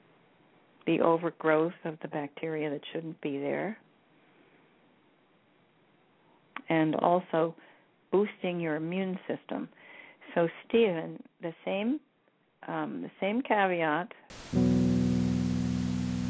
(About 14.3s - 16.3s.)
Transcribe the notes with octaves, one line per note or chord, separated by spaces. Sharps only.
E2 B2 F#3 B3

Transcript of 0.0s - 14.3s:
the overgrowth of the bacteria that shouldn't be there, and also boosting your immune system. So, Stephen, the same um, the same caveat